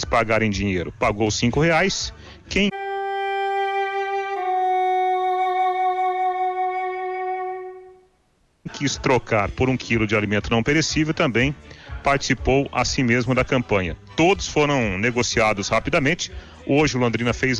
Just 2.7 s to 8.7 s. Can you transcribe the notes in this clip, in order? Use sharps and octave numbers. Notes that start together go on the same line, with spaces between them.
G4
F#4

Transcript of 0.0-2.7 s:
pagar em dinheiro pagou cinco reais quem